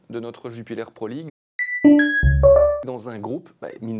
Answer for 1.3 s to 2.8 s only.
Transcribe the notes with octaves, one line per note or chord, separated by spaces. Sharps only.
B6
D4
G#6
C#2
C#5
D5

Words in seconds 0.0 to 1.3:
de notre Jupiler Pro League,